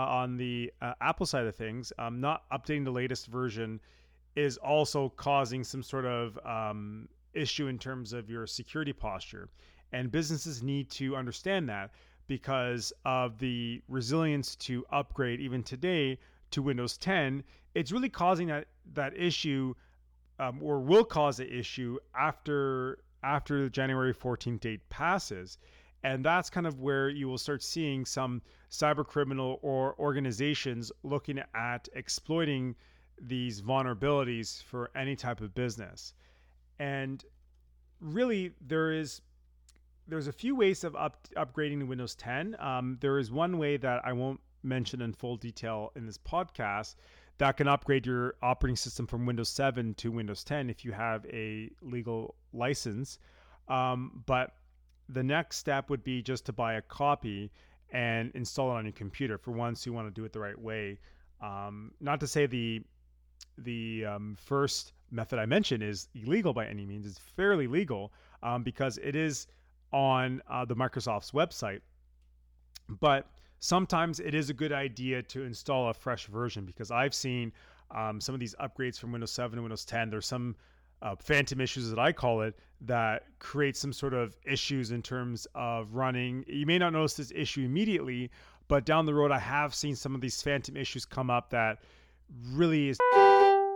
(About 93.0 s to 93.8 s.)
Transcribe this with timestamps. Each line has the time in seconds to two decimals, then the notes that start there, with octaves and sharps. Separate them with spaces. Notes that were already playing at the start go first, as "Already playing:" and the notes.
Already playing: B4
93.13 G4